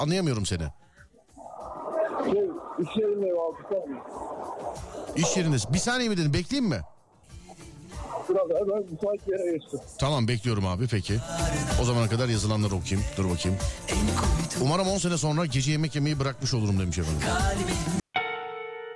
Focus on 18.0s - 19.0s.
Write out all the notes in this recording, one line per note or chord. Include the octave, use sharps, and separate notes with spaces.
A4 A#4 F#5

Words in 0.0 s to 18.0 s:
anlayamıyorum seni. Şey, iş yerindeyim abi. Sen İş yerindesin. Bir saniye mi dedin bekleyeyim mi? Burada hemen müsait bir yere geçtim. Tamam bekliyorum abi peki. O zamana kadar yazılanları okuyayım. Dur bakayım. Umarım 10 sene sonra gece yemek yemeyi bırakmış olurum demiş efendim.